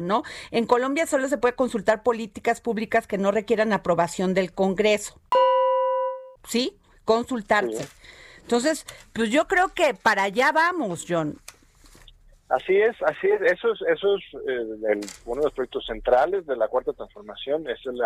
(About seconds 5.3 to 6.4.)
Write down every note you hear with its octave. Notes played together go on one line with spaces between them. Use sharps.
C5 B5